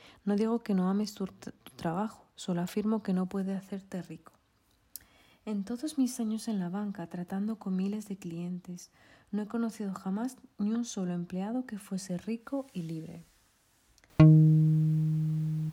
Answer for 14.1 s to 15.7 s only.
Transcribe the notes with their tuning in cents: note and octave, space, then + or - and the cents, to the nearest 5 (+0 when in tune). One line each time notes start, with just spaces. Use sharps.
D#3 +5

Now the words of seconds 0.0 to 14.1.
No digo que no ames tu, trabajo, solo afirmo que no puede hacerte rico. En todos mis años en la banca, tratando con miles de clientes, no he conocido jamás ni un solo empleado que fuese rico y libre.